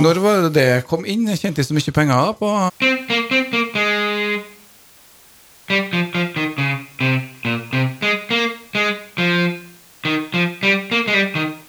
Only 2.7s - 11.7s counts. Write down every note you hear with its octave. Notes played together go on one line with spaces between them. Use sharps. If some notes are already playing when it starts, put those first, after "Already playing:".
C4
A#3
C4
A#3
G#3
G3
F3
F3
D#3
C#3
C3
A#2
C3
G#3
A#3
G#3
F3
D#3
F3
G3
A#3
G#3
G3
D#3